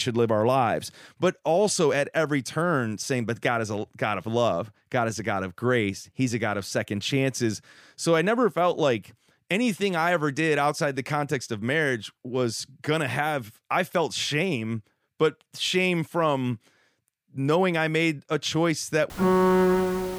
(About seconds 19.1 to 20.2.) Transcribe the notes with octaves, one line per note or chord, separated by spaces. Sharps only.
F#3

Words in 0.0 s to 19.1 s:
should live our lives, but also at every turn saying, but God is a God of love. God is a God of grace. He's a God of second chances. So I never felt like anything I ever did outside the context of marriage was to have, I felt shame, but shame from knowing I made a choice that